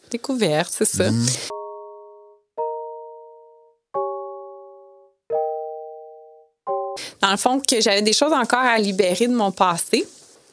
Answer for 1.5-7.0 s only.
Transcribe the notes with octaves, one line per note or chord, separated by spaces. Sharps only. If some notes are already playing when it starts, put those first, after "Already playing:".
Already playing: G#4 D#5 A#5 C#6
A#4 D#5 A#5
G4 C#5 G#5 C#6
A#4 D#5 G5
G4 C#5 G5 C6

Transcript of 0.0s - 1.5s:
Découverte, c'est ça. Mm.